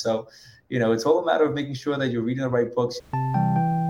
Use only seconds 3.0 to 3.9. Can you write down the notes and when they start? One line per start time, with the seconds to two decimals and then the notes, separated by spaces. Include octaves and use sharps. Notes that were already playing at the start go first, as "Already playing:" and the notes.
3.13 C3 A5
3.34 E3 G3 G5
3.56 E3 G5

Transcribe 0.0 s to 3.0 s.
So you know, it's all a matter of making sure that you're reading the right books,